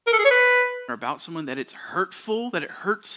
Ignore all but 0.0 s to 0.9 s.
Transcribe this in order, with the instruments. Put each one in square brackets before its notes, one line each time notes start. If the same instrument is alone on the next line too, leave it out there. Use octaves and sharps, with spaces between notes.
[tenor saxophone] A#4
A4
G#4
C#5
B4